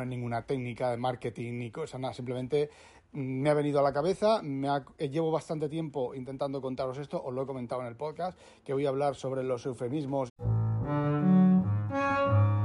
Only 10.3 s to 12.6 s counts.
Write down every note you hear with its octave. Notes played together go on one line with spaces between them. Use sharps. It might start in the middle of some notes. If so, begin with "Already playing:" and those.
A1
D3
F#3
G#2
C#4
G#2